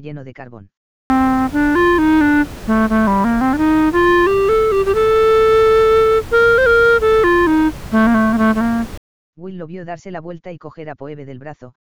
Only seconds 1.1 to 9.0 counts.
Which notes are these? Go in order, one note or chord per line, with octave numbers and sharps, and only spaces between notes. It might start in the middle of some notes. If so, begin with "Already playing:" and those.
Already playing: C4
D4
F4
D#4
D4
A3
A3
G3
A#3
C4
D4
D#4
F4
G4
A4
G4
G4
A4
A#4
C5
A#4
A4
F4
D#4
A3
A#3
A3
A#3
A3
A3
A#3